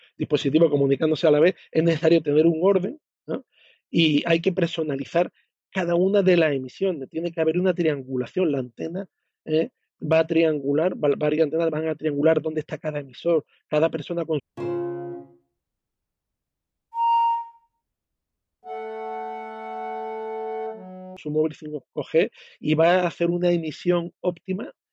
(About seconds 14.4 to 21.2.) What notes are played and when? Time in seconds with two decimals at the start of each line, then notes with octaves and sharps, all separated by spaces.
14.57 C#3 F4 C5
16.94 A#5
18.65 A3 A4 F#5
20.72 F#3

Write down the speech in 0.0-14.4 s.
dispositivos comunicándose a la vez, es necesario tener un orden y hay que personalizar cada una de las emisiones. Tiene que haber una triangulación. La antena ¿eh? Va a triangular, varias antenas van a triangular dónde está cada emisor, cada persona con